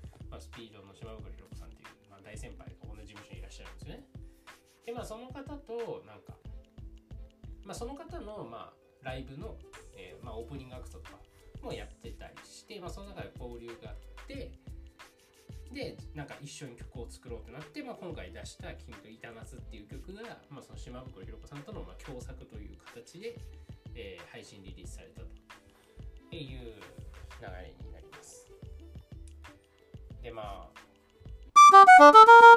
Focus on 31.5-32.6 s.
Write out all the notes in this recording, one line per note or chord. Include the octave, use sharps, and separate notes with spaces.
D6
G4
F#5
D4
A4
A#4
A#4